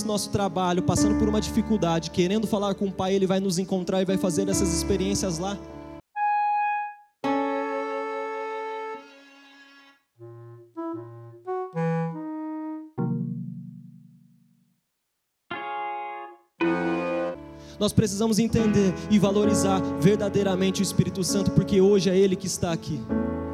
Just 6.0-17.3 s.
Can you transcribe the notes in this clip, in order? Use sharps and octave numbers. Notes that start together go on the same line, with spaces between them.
G#5
C#4 A4
A#2
E4
A#2
F#4
E3
D#4
C3 D#3 F3 F#3 A#3
F4 G#4 C#5
F2 F3 E4 B4 F#5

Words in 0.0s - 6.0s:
nosso trabalho, passando por uma dificuldade, querendo falar com o Pai, Ele vai nos encontrar e vai fazer essas experiências lá.